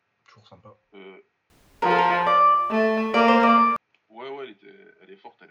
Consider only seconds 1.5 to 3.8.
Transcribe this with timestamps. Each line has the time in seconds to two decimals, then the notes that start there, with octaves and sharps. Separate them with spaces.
1.82 F3 A#4
1.91 A4
1.98 A#4
2.27 D5
2.70 A3
3.13 A#3 D5
3.28 C5
3.43 D5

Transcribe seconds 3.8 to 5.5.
Ouais, ouais, elle, était... elle est forte, elle.